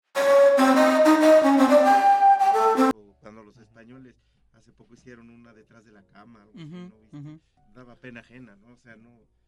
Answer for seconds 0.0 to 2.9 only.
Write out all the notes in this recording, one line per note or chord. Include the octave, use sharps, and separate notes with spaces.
C#5
C4
D#5
D#4
D#5
C#4
C4
D5
G5
G5
A4
C4